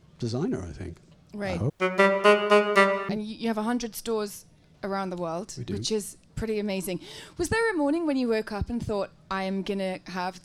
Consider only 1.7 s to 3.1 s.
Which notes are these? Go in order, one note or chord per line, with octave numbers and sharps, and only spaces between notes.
F#3
G3
G#3
G#3
G3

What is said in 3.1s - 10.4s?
and you, you have 100 stores around the world, which is pretty amazing. Was there a morning when you woke up and thought, I am going to have